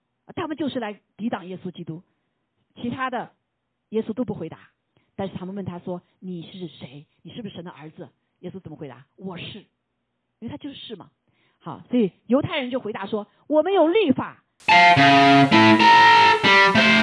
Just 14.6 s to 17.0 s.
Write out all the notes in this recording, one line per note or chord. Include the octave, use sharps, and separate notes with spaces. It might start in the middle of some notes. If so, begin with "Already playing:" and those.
F5 A5
C#3
A3 E4
A4 A#5
G3
A3 C5